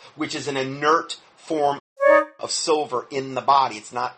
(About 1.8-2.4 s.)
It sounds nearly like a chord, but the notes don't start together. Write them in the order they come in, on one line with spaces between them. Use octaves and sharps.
C#5 D5 D#4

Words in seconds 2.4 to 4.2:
of silver in the body. It's not